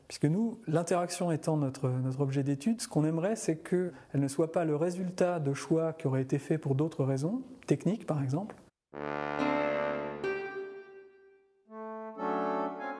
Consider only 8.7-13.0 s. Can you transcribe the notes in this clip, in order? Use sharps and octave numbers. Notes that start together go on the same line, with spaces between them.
D2
A#3 C4 D4
G4
A3
F#3 A3 C#4 D4 A4
C4 C#4 F5 G#5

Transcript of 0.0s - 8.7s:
Puisque nous, l'interaction étant notre, notre objet d'étude, ce qu'on aimerait, c'est qu'elle ne soit pas le résultat de choix qui auraient été faits pour d'autres raisons, techniques par exemple,